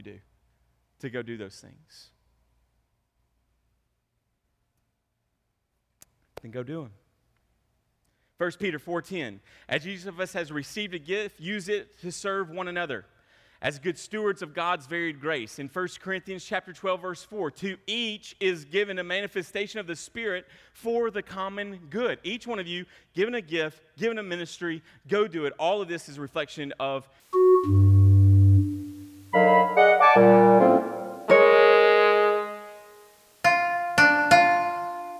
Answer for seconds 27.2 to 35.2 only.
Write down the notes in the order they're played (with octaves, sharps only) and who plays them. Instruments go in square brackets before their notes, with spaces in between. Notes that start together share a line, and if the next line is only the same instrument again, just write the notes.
[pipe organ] F#4
G2
[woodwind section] D3 D#3 F#3 F5 B5
G#4 D5 D#5 F#5
D5 F#5 G#5 A5 D6
A#2 G3
A2 F3 A#3 C4 C#4 F4
[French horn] G#3 [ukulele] A#4 C#5
[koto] F4
D4
F4